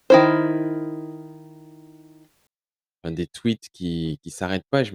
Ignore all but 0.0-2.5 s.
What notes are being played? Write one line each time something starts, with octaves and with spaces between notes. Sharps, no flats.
D#3 E4 C5